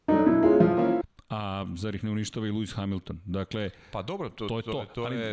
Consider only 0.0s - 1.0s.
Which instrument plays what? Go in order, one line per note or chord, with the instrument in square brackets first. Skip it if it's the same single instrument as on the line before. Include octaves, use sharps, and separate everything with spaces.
[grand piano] F#3 A3 D4 [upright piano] D#4
[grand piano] B2 [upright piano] E4
[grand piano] G#3 C#4 [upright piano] F4
[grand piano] F3 [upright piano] F4
[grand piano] A#3 C#4 E4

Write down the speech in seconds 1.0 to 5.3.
a zar ih ne uništava i Lewis Hamilton? Dakle, pa dobro, to, to je to. to, to ali, je...